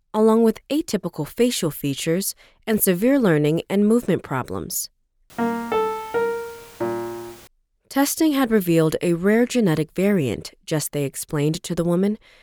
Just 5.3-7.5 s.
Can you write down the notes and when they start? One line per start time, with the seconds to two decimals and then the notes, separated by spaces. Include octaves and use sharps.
5.38 A#3
5.72 A4
6.14 A#4
6.80 A#2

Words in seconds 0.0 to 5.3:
along with atypical facial features and severe learning and movement problems.